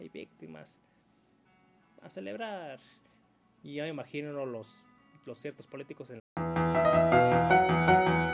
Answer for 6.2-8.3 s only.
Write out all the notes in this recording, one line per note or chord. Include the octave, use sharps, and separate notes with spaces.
E2
E2
E2 E5
D#5
E2 E5
B2 F5
E2
F#3 F#5
E2
F#3 F#5
E2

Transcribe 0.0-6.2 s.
hay víctimas. A celebrar. Y ya me imagino los los ciertos políticos en